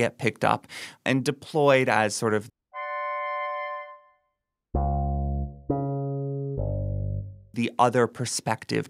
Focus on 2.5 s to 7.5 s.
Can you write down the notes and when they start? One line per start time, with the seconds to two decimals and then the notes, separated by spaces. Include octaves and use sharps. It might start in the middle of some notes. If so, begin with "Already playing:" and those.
2.74 D5 F#5 C6
4.75 C#2
5.70 C#3
6.58 G1